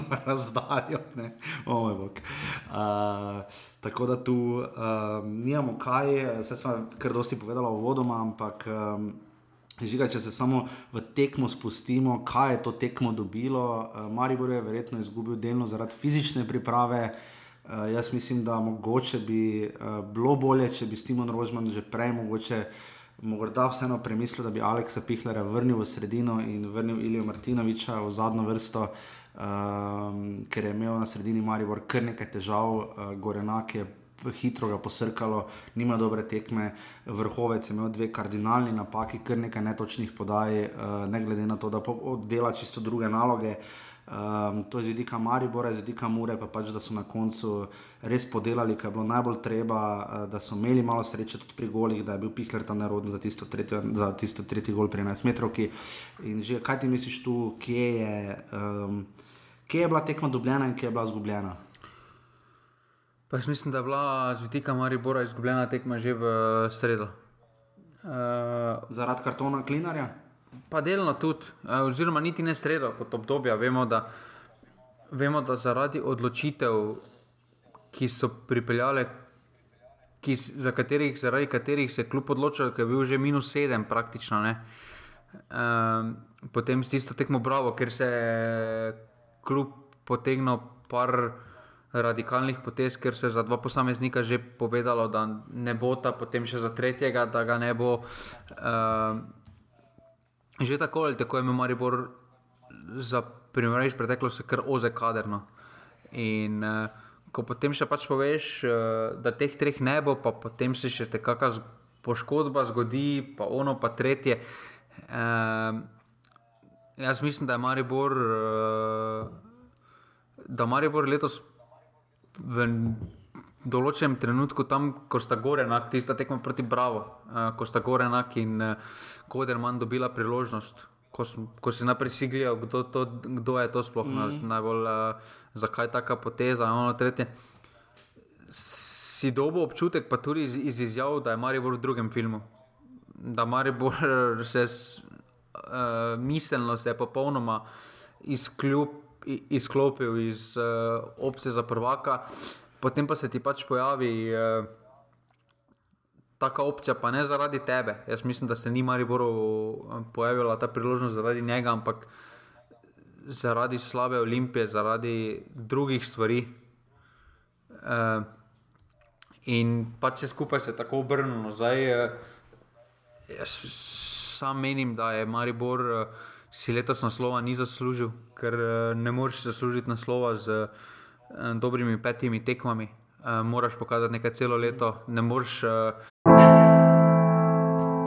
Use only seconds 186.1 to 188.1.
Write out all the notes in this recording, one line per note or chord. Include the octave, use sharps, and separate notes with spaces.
E3 A3 C4 E4